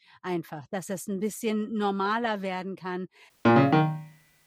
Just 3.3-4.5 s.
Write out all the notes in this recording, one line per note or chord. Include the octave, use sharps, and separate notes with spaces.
A#2
C#3
D#3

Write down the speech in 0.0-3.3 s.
Einfach, dass das ein bisschen normaler werden kann.